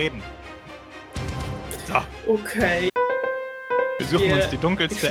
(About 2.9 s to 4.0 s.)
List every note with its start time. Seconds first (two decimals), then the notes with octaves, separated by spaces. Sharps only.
2.96 B4
3.10 C5
3.24 C5
3.70 B4
3.79 C5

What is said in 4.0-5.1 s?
wir suchen uns die dunkelste